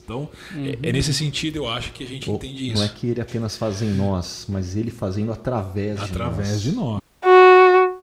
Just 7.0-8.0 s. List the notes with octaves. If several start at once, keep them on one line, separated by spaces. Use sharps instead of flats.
F#4